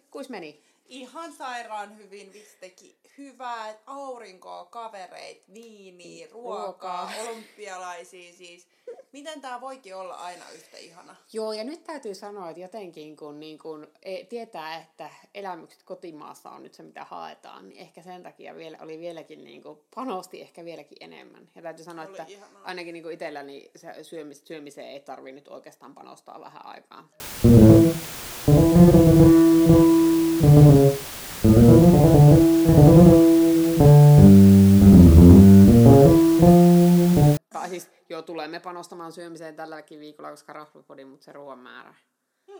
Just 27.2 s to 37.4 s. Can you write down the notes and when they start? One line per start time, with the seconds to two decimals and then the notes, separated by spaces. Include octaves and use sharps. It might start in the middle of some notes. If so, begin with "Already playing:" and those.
27.44 A#2
27.57 A2
27.69 E3
28.48 D3
28.57 E3
28.76 F3
28.88 F3
28.94 E3
29.07 E3
29.20 E3
29.69 E3
30.43 D3
30.57 D3
30.69 C#3
31.44 A2
31.56 A#2
31.68 E3
31.81 F3
31.93 D3
32.04 E3
32.14 D3
32.31 E3
32.69 E3
32.77 D3
32.87 E3
32.96 F3
33.06 E3
33.80 D3
34.18 G2
34.81 G2
34.92 F2
35.05 E2
35.17 F2
35.30 G2
35.68 A#2
35.86 C#3
36.05 E3
36.42 F3
37.17 D3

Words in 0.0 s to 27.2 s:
Kuis meni? Ihan sairaan hyvin vistekin. Hyvää aurinkoa, kavereit, viiniä, ruokaa, ruokaa. olympialaisia siis. Miten tämä voikin olla aina yhtä ihana? Joo, ja nyt täytyy sanoa, että jotenkin kun, niin kun e, tietää, että elämykset kotimaassa on nyt se, mitä haetaan, niin ehkä sen takia vielä, oli vieläkin niin kuin, panosti ehkä vieläkin enemmän. Ja täytyy sanoa, oli että ihanaa. ainakin niin itselläni se syömis, syömiseen ei tarvi nyt oikeastaan panostaa vähän aikaa.